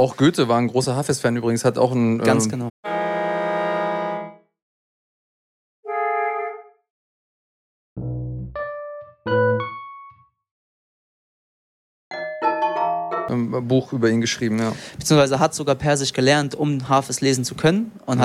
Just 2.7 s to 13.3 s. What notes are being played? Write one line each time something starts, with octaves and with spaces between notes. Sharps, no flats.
E3 F3 G#3 A#4
G#4 A4 F5 G5
B1
D5
A2 B4 F#6
C#6
D#5 F#5
E4 A#4 D#5 A5
D#5 A5 C#6
G#4 F5 A#5 C6
G#4 A#4 E5 C6